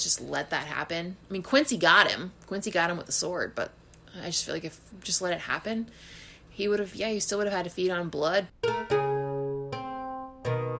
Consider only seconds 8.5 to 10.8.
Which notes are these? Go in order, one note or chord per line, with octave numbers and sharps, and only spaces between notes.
A3 A#4
C#3 G#4
C4
B2 D#3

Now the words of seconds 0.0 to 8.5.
just let that happen. I mean, Quincy got him. Quincy got him with the sword, but I just feel like if just let it happen, he would have. Yeah, he still would have had to feed on blood,